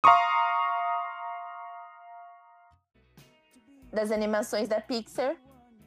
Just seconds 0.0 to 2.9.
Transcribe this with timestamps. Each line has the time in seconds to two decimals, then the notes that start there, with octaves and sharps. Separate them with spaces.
0.04 F5 A#5 C6 C#6 D#6